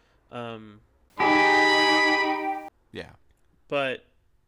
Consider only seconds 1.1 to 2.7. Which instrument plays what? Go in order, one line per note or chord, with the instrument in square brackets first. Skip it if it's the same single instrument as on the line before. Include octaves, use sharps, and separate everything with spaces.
[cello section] D#4 [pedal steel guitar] G4 [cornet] G#4 [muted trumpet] B5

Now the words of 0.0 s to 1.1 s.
Um,